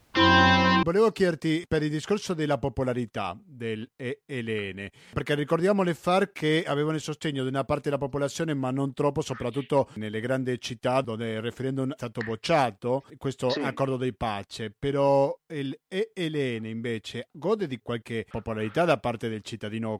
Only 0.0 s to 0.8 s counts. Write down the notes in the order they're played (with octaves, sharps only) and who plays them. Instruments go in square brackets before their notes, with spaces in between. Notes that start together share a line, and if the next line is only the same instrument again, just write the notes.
[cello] F#2 [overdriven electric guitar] C4 [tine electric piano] E4 B5 [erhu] C5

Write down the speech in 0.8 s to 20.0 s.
Volevo chiederti per il discorso della popolarità del Elene, perché ricordiamo le FARC che avevano il sostegno di una parte della popolazione ma non troppo, soprattutto nelle grandi città dove il referendum è stato bocciato, questo sì. accordo di pace, però il Elene invece gode di qualche popolarità da parte del cittadino